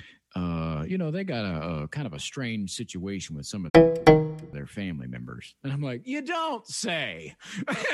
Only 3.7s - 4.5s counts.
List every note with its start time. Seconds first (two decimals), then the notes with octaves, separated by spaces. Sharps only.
3.75 E3
4.07 D#3